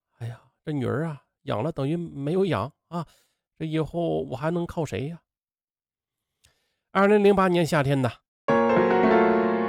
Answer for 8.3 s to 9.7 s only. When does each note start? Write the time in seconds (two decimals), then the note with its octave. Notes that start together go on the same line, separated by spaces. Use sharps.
8.48 A#2 A#4 C#5
8.69 A4 C5
8.76 F#3
8.90 F#4 A#4
9.03 A3
9.10 F4 A4